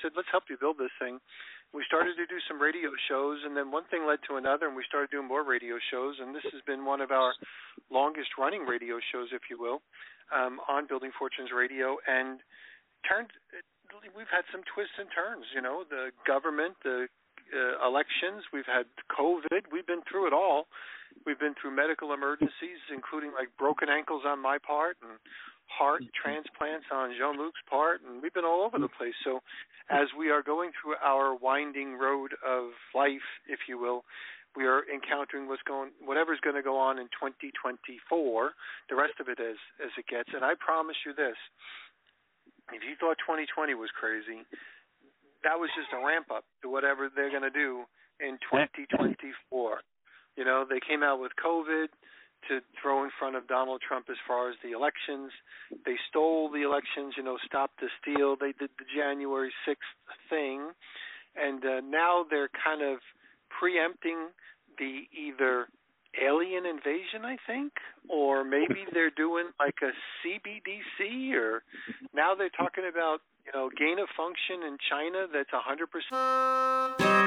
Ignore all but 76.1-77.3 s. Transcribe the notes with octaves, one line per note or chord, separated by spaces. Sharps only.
C4
G3 C4 C5 C#5 D#5